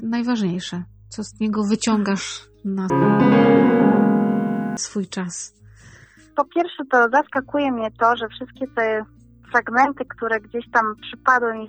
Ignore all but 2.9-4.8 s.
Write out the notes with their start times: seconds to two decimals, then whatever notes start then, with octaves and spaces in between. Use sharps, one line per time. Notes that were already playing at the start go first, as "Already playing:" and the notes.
Already playing: C#3 F3
3.01 F3 G#3
3.20 G#3 B3
3.31 A#3 C#4
3.43 A#3 C#4
3.55 F#3 A#3
3.63 B3
3.68 A#3 C#4
3.80 G#3 B3
3.92 G#3 B3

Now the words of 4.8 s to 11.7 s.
swój czas? Po pierwsze, to zaskakuje mnie to, że wszystkie te fragmenty, które gdzieś tam przypadły mi